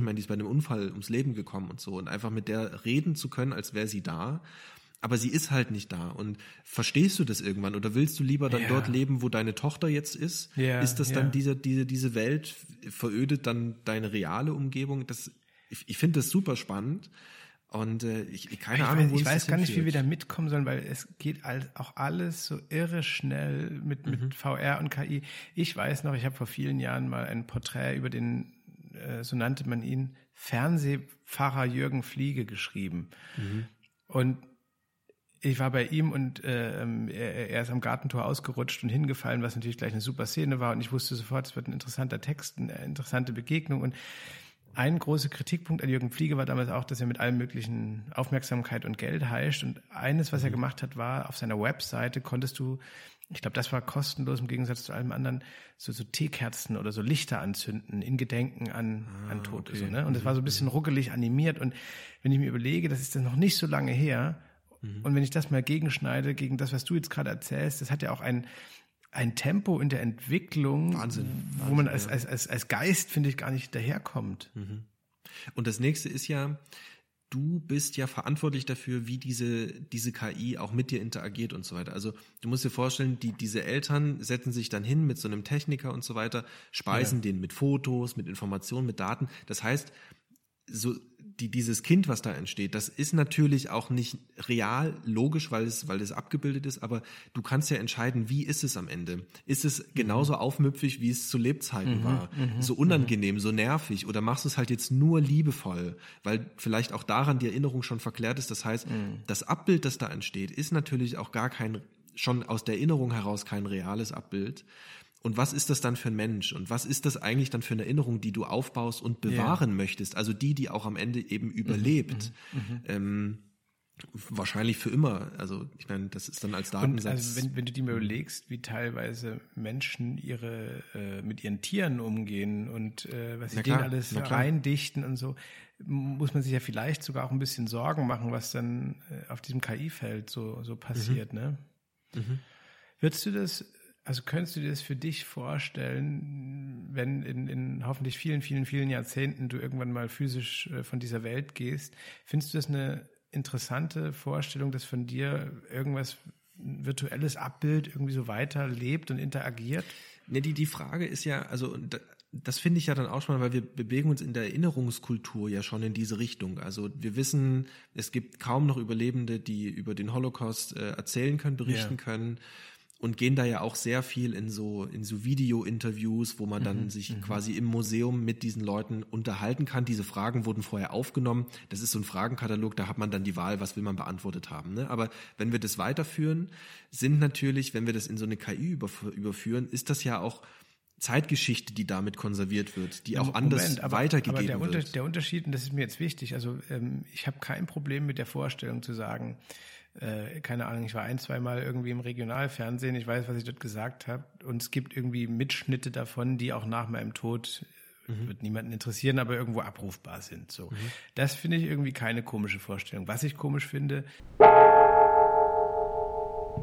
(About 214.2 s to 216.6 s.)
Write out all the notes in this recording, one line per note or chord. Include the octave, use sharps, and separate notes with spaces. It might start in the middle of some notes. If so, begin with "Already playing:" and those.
G#4 A4 D#5 F5 G#5 A5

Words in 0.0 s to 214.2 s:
meine, die ist bei einem Unfall ums Leben gekommen und so und einfach mit der reden zu können, als wäre sie da aber sie ist halt nicht da. Und verstehst du das irgendwann? Oder willst du lieber dann ja. dort leben, wo deine Tochter jetzt ist? Ja, ist das ja. dann diese, diese, diese Welt, verödet dann deine reale Umgebung? Das, ich, ich finde das super spannend. Und äh, ich, keine ich Ahnung, wo Ich weiß gar nicht, wie wir da mitkommen sollen, weil es geht auch alles so irre schnell mit, mit mhm. VR und KI. Ich weiß noch, ich habe vor vielen Jahren mal ein Porträt über den, äh, so nannte man ihn, Fernsehpfarrer Jürgen Fliege geschrieben. Mhm. Und ich war bei ihm und äh, ähm, er, er, ist am Gartentor ausgerutscht und hingefallen, was natürlich gleich eine super Szene war. Und ich wusste sofort, es wird ein interessanter Text, eine interessante Begegnung. Und ein großer Kritikpunkt an Jürgen Fliege war damals auch, dass er mit allem möglichen Aufmerksamkeit und Geld heischt. Und eines, was er mhm. gemacht hat, war, auf seiner Webseite konntest du, ich glaube, das war kostenlos im Gegensatz zu allem anderen, so, so Teekerzen oder so Lichter anzünden in Gedenken an, ah, an Tote. Okay. So, ne? Und das war so ein bisschen mhm. ruckelig animiert. Und wenn ich mir überlege, das ist dann noch nicht so lange her, und wenn ich das mal gegenschneide, gegen das, was du jetzt gerade erzählst, das hat ja auch ein, ein Tempo in der Entwicklung, Wahnsinn, wo Wahnsinn, man als, als, als, als Geist, finde ich, gar nicht daherkommt. Und das nächste ist ja, du bist ja verantwortlich dafür, wie diese, diese KI auch mit dir interagiert und so weiter. Also du musst dir vorstellen, die, diese Eltern setzen sich dann hin mit so einem Techniker und so weiter, speisen Ja. den mit Fotos, mit Informationen, mit Daten. Das heißt, so die, dieses Kind, was da entsteht, das ist natürlich auch nicht real, logisch, weil es, weil es abgebildet ist, aber du kannst ja entscheiden, wie ist es am Ende? Ist es genauso aufmüpfig, wie es zu Lebzeiten war? So unangenehm, so nervig? Oder machst du es halt jetzt nur liebevoll, weil vielleicht auch daran die Erinnerung schon verklärt ist? Das heißt, das Abbild, das da entsteht, ist natürlich auch gar kein, schon aus der Erinnerung heraus kein reales Abbild. Und was ist das dann für ein Mensch? Und was ist das eigentlich dann für eine Erinnerung, die du aufbaust und bewahren möchtest? Also die, die auch am Ende eben überlebt. Ähm, wahrscheinlich für immer. Also ich meine, das ist dann als Und Datensatz. also wenn, wenn du dir mal überlegst, wie teilweise Menschen ihre äh, mit ihren Tieren umgehen und äh, was sie denen alles reindichten und so, muss man sich ja vielleicht sogar auch ein bisschen Sorgen machen, was dann äh, auf diesem KI-Feld so, so passiert, ne? Würdest du das, also könntest du dir das für dich vorstellen, wenn in, in hoffentlich vielen, vielen, vielen Jahrzehnten du irgendwann mal physisch äh, von dieser Welt gehst, findest du das eine interessante Vorstellung, dass von dir irgendwas ein virtuelles Abbild irgendwie so weiterlebt und interagiert? Ne, die, die Frage ist ja, also da- das finde ich ja dann auch schon, weil wir bewegen uns in der Erinnerungskultur ja schon in diese Richtung. Also wir wissen, es gibt kaum noch Überlebende, die über den Holocaust äh, erzählen können, berichten Ja. können und gehen da ja auch sehr viel in so in so Video-Interviews, wo man dann sich quasi im Museum mit diesen Leuten unterhalten kann. Diese Fragen wurden vorher aufgenommen. Das ist so ein Fragenkatalog, da hat man dann die Wahl, was will man beantwortet haben. Ne? Aber wenn wir das weiterführen, sind natürlich, wenn wir das in so eine KI überf- überführen, ist das ja auch Zeitgeschichte, die damit konserviert wird, die auch Moment, anders aber, weitergegeben aber der, Unter, wird. der Unterschied, und das ist mir jetzt wichtig, also ähm, ich habe kein Problem mit der Vorstellung zu sagen, äh, keine Ahnung, ich war ein, zwei Mal irgendwie im Regionalfernsehen, ich weiß, was ich dort gesagt habe, und es gibt irgendwie Mitschnitte davon, die auch nach meinem Tod Mhm. wird niemanden interessieren, aber irgendwo abrufbar sind. So, das finde ich irgendwie keine komische Vorstellung. Was ich komisch finde,